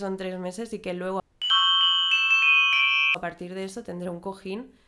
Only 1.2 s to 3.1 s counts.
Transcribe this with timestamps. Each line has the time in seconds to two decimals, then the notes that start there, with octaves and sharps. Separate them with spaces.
1.42 F#7
1.50 C#6 E6 G6 G7
1.81 F#7
2.11 E7
2.31 E7
2.42 D#7
2.73 D7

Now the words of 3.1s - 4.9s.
a partir de eso tendré un cojín